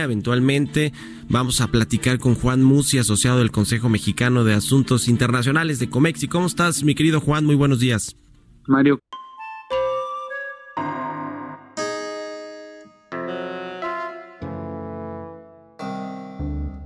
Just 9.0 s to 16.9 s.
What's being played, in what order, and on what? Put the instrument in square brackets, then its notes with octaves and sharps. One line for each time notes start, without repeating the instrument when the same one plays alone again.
[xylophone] C6
[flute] A5
[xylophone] C5 B5 F7 [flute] D6
[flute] C#5
[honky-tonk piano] G#1 D3 E4 A#5 C6
[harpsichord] D#4 G#4
[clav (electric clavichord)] F2 C3
[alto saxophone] F#3
[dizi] F4 [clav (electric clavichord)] E5
[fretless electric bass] F#2 C#3 F3 [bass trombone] E3 [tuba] A3
[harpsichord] C2 D#3
[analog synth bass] D2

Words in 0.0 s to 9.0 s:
eventualmente, vamos a platicar con Juan Musi, asociado del Consejo Mexicano de Asuntos Internacionales de Comexi. ¿Cómo estás, mi querido Juan? Muy buenos días. Mario,